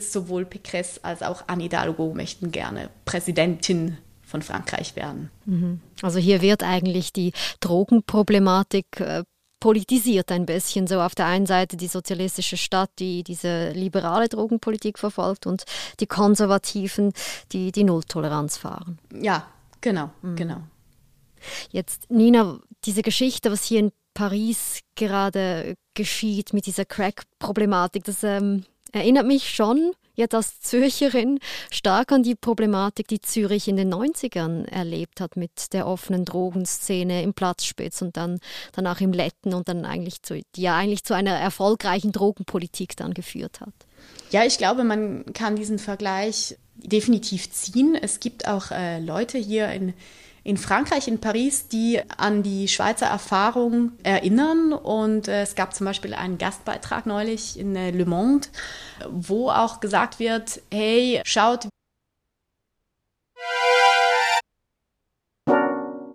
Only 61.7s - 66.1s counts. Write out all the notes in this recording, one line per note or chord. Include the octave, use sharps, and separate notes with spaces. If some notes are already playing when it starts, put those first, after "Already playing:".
B4 F5 G5
A5 A#5 A6 D7
B3 C#4 D4 F#4 A#4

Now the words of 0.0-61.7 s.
Sowohl Pécresse als auch Anne Hidalgo möchten gerne Präsidentin von Frankreich werden. Mhm. Also hier wird eigentlich die Drogenproblematik äh, politisiert ein bisschen. So auf der einen Seite die sozialistische Stadt, die diese liberale Drogenpolitik verfolgt und die Konservativen, die die Nulltoleranz fahren. Ja, genau, mhm. genau. Jetzt, Nina, diese Geschichte, was hier in Paris gerade geschieht mit dieser Crack-Problematik, das ähm, erinnert mich schon jetzt als Zürcherin stark an die Problematik, die Zürich in den 90ern erlebt hat mit der offenen Drogenszene im Platzspitz und dann danach im Letten und dann eigentlich zu, die ja eigentlich zu einer erfolgreichen Drogenpolitik dann geführt hat. Ja, ich glaube, man kann diesen Vergleich definitiv ziehen. Es gibt auch äh, Leute hier in in Frankreich, in Paris, die an die Schweizer Erfahrung erinnern. Und äh, es gab zum Beispiel einen Gastbeitrag neulich in äh, Le Monde, wo auch gesagt wird, hey, schaut,